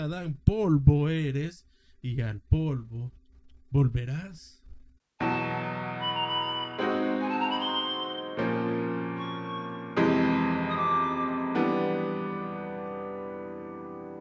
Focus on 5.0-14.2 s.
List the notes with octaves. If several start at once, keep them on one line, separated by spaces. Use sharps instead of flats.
E2 B2 F#3 A5
B5
A#5
B5
G#3 C4 D#4 F#4
G#5
A5
A#5
B5
C6
A#2 F3 A#3 C#4
C#6
F2 C3 E3 G#3
D#6
D6
E3 G3 B3 D4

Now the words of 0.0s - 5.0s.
a Adán, polvo eres y al polvo volverás.